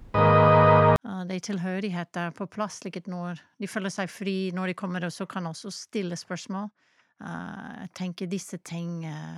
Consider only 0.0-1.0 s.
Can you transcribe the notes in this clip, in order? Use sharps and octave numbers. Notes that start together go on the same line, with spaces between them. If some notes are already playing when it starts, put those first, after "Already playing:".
G#2 D#3 A#3 B4 D#5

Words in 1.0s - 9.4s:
det er tilhørighet der på plass, slik at når de føler seg fri når de kommer, og så kan også stille spørsmål. Jeg tenker disse ting